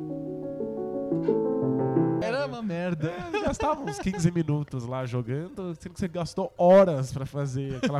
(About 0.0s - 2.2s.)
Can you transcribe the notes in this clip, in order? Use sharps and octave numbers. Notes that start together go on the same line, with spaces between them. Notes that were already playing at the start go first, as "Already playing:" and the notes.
Already playing: D#3 F#4
C#4
F#4
C#4
A3
F#4
C#4
E3
A3
C4
C3
C3
E3